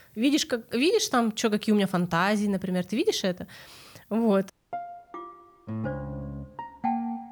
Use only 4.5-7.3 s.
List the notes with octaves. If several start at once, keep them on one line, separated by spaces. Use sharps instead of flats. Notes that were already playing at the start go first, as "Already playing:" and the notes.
F5
F4 G4 D6
A2
C#2 D4 C5 D5
A#5
A#3 F#5 G5 A5